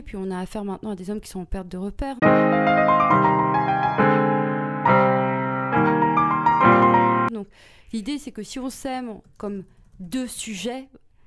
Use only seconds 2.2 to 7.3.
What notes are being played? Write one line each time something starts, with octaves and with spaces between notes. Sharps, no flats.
D#3 G#3 C4 D#5
F5
F5
D#5
C6
D6
C3 D#3 G3 C6
A#5
A#5
G#5
G5
G#5
D3 G#3 C4
C3 G3 C4 A#5
D#3 G3 A#3 G#5
A#5
A#5
D6
C6
A#5
A#2 G3 C4 C6
C6
C6
A#5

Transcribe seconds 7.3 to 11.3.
Donc l'idée c'est que si on s'aime comme deux sujets,